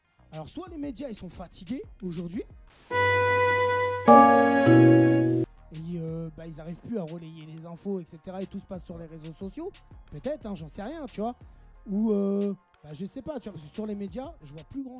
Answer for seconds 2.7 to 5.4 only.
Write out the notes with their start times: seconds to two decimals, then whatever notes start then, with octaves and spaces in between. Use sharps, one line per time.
2.93 G2 B4
4.08 A#3 C#4 C#5 D5 G#5 D6
4.66 B2 E4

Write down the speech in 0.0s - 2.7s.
Alors, soit les médias, ils sont fatigués aujourd'hui.